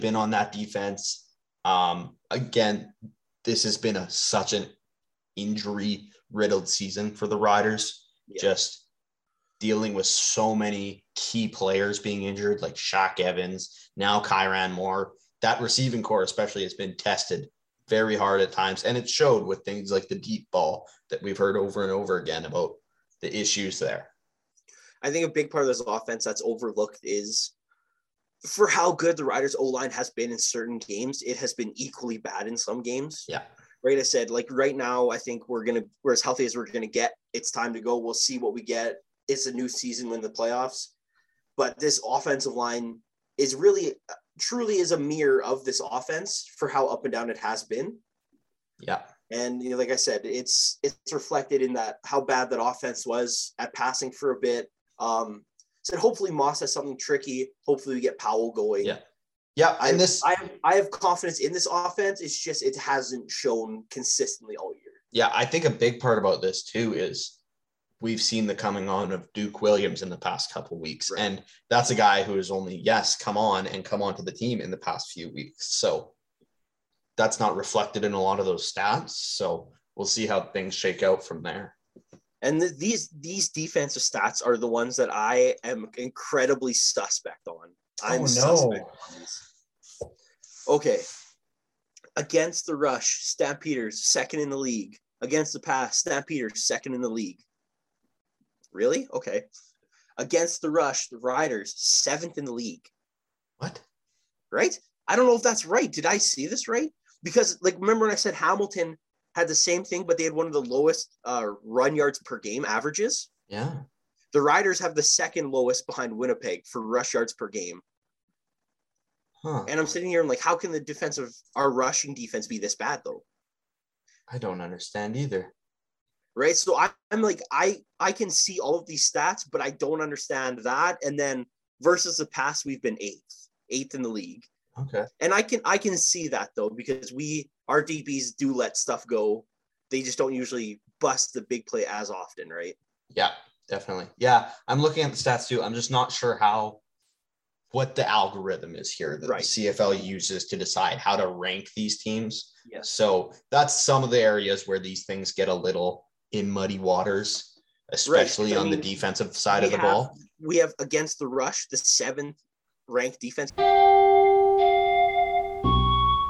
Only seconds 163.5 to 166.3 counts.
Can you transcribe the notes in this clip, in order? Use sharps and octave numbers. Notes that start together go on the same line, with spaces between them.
G4 F5
F5
B1 C#6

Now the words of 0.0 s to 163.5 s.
been on that defense. Um, again, this has been a such an injury riddled season for the Riders. Yeah. Just dealing with so many key players being injured, like Shaq Evans, now Kyran Moore. That receiving corps, especially, has been tested very hard at times. And it showed with things like the deep ball that we've heard over and over again about the issues there. I think a big part of this offense that's overlooked is for how good the Riders O line has been in certain games, it has been equally bad in some games. Yeah. Right. I said, like right now, I think we're gonna we're as healthy as we're gonna get. It's time to go. We'll see what we get. It's a new season when the playoffs. But this offensive line is really truly is a mirror of this offense for how up and down it has been. Yeah. And you know, like I said, it's it's reflected in that how bad that offense was at passing for a bit. Um, said hopefully Maas has something tricky. Hopefully we get Powell going. Yeah. Yeah. I, And this, I have I have confidence in this offense. It's just it hasn't shown consistently all year. yeah, I think a big part about this too is we've seen the coming on of Duke Williams in the past couple weeks. Right. And that's a guy who has only, yes, come on and come onto the team in the past few weeks. So that's not reflected in a lot of those stats. So we'll see how things shake out from there. And th- these these defensive stats are the ones that I am incredibly suspect on. Oh, I'm Oh, no. suspect on these. Okay. Against the rush, Stampeders second in the league. Against the pass, Stampeders second in the league. Really? Okay. Against the rush, the Riders seventh in the league. What? Right? I don't know if that's right. Did I see this right? Because like remember when I said Hamilton had the same thing, but they had one of the lowest uh, run yards per game averages. Yeah. The Riders have the second lowest behind Winnipeg for rush yards per game. Huh. And I'm sitting here and like, how can the defense of our rushing defense be this bad though? I don't understand either. Right. So I, I'm like, I I can see all of these stats, but I don't understand that. And then versus the past, we've been eighth, eighth in the league. Okay. And I can I can see that though, because we our DBs do let stuff go. They just don't usually bust the big play as often, right? Yeah, definitely. Yeah, I'm looking at the stats too. I'm just not sure how what the algorithm is here that Right. the CFL uses to decide how to rank these teams. Yes. So that's some of the areas where these things get a little in muddy waters, especially I on the mean, defensive side of the have- ball. we have against the rush the seventh ranked defense